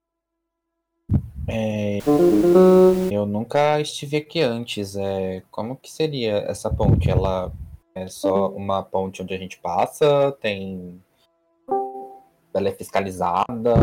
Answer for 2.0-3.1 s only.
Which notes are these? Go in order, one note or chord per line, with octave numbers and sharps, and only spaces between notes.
D3
F3
G#2
F3
F#3